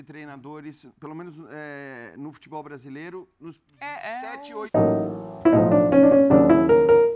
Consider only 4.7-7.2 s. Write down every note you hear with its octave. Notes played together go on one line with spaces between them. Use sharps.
A1 A2 F#3 A#3 D#4
E4
B1 A2 F3 D#4
D4
C#4
D4
C#4
D#2 C#3 F#3 D4
E4
A#4
A#4